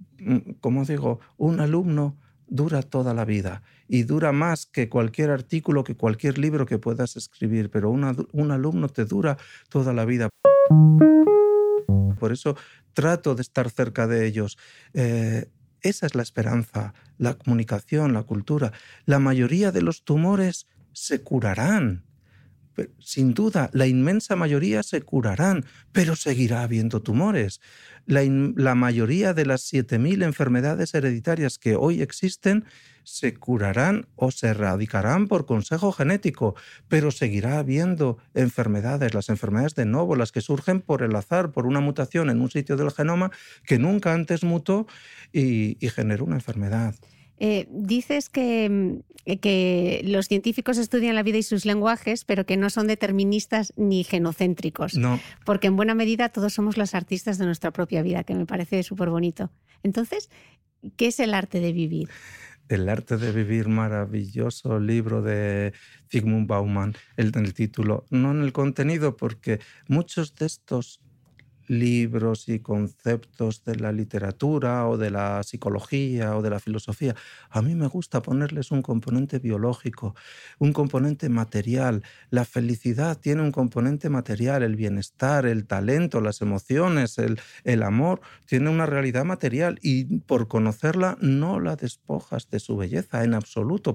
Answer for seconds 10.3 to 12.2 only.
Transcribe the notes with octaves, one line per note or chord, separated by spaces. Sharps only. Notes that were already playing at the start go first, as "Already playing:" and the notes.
C#5
D#3
D#4
G#4
G2